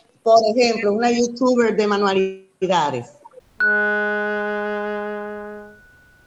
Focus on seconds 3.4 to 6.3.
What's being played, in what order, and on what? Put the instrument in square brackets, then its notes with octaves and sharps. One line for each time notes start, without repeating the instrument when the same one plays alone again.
[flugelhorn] G#3 [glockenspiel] F#6